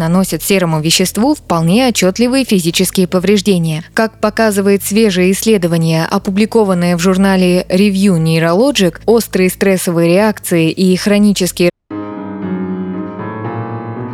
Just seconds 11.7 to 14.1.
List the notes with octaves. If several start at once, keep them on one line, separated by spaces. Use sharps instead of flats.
G#2
G#2
G2
F#2
G#2
A2
A#2
B2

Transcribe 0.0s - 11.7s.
наносят серому веществу вполне отчетливые физические повреждения. Как показывает свежее исследование, опубликованное в журнале Review Neurologic, острые стрессовые реакции и хронические